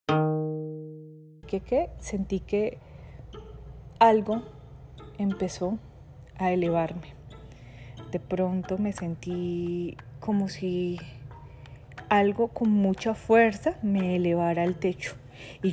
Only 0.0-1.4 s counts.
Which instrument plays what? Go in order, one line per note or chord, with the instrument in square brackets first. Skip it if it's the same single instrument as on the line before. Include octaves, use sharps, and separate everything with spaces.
[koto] D#3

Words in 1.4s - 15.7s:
que qué sentí que algo empezó a elevarme. De pronto me sentí como si algo con mucha fuerza me elevara al techo. Y